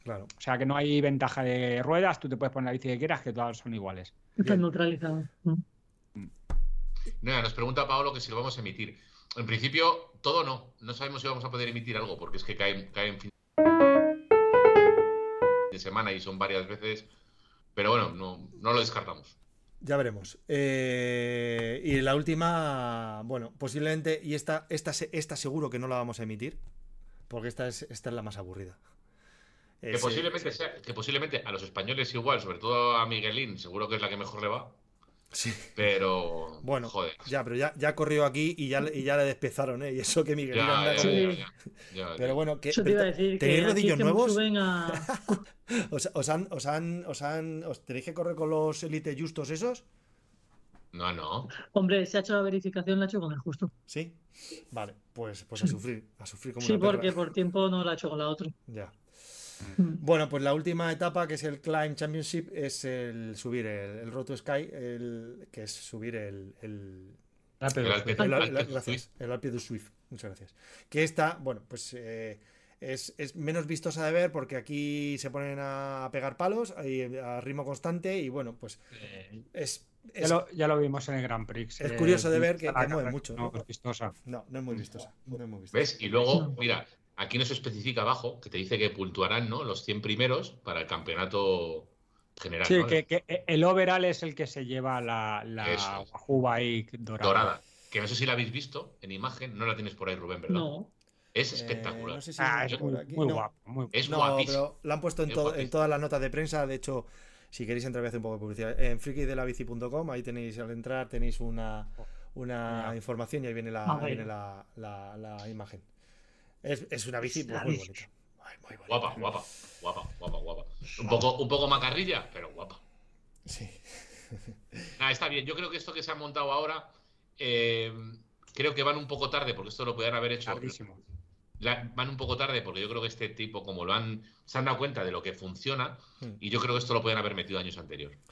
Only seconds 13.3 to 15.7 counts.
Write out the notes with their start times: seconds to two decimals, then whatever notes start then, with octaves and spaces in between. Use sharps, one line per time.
13.58 D#4
13.65 E4
13.80 C#4
13.95 D#4
14.31 A4
14.54 B4
14.65 A4
14.76 G#4
14.86 A4
14.97 A4
15.42 B4